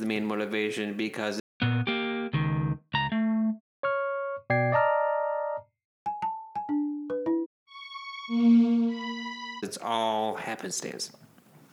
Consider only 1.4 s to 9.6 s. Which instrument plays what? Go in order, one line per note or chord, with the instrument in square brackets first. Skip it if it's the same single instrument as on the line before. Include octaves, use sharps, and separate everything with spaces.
[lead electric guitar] A#2 B3
A#3 G4
C#2 D#3
C#2 A#5
A3
[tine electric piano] C#5 C#6 F6
B2 D5 G5 G#6 C7
D5 D#5 A5 A#5 F6
[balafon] G#5
A5
G#5
D4
B4
E4
[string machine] C#6
A#3
B5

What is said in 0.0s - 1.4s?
main motivation because